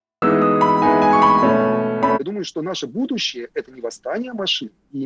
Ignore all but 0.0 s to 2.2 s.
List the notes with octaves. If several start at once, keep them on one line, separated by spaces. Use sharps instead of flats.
E3 G#3 B3 D#4 E6
D#6
B5
E3 G#3 B3 D#4 G#5
G#5
C#6
B5
B2 A3 C#4
A3 C#4 B5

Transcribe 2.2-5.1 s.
я думаю, что наше будущее– это не восстание машин и